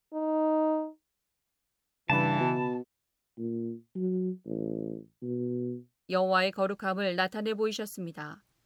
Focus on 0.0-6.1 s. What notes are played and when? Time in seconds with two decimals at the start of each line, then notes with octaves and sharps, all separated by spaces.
0.13 D#4
2.10 G2 C#3 E3 A5 B5
2.40 B2
3.38 A#2
3.96 F#3
4.46 A1
5.22 B2